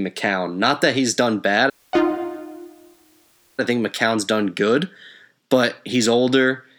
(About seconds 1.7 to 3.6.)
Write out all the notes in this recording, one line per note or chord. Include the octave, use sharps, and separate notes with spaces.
D#4 F4 D#5 F#5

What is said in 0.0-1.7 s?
McCown. Not that he's done bad.